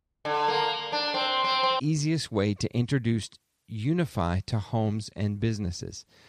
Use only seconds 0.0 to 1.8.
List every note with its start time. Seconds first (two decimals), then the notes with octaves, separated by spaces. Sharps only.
0.25 D3
0.48 A#3
0.92 D4
1.14 C4
1.44 C4
1.63 C4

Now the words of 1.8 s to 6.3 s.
easiest way to introduce UniFi to homes and businesses.